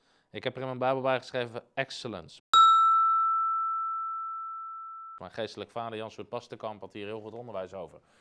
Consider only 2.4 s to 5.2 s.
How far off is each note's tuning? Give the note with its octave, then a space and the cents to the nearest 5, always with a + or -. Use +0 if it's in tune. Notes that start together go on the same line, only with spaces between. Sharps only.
E6 +10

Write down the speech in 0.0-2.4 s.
Ik heb er in mijn Bijbel bij geschreven excellence.